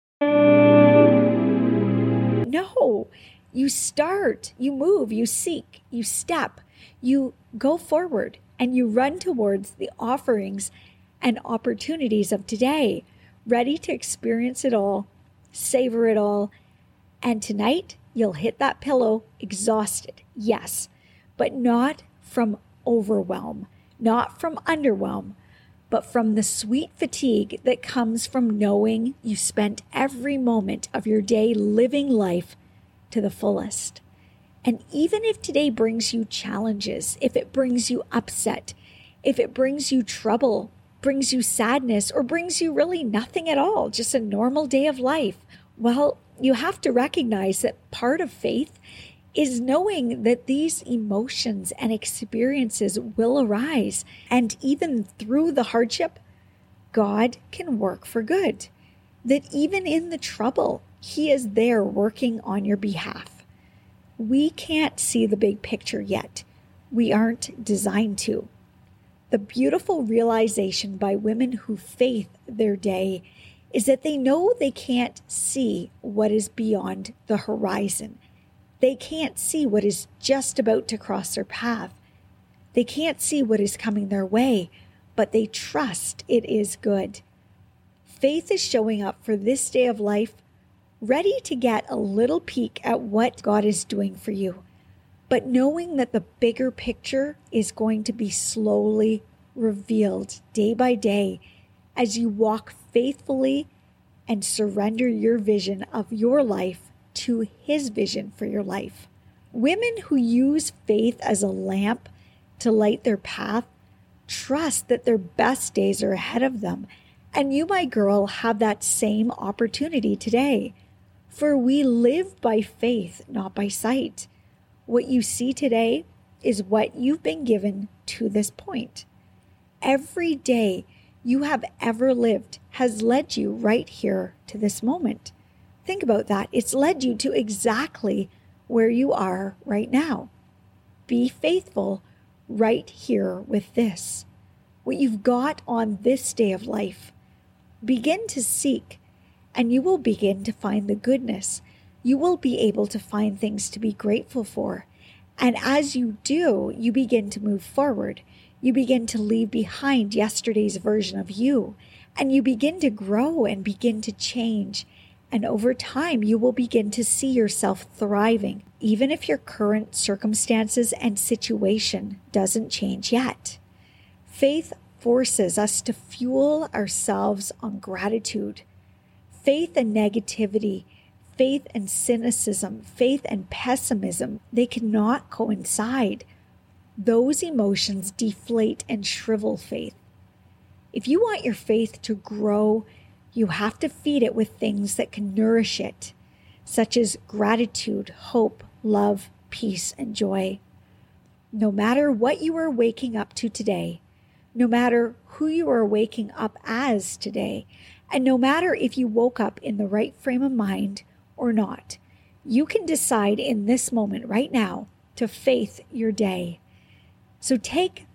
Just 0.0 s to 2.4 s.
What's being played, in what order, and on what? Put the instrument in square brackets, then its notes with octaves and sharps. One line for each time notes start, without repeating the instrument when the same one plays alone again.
[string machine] A#2 G3 C4 E4 G#4 [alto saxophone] D4